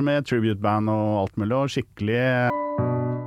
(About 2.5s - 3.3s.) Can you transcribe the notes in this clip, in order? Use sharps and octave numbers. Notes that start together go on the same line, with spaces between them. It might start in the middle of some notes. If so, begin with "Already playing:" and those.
Already playing: D4 B5
B2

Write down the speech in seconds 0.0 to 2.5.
med tribute-band og alt mulig, og skikkelig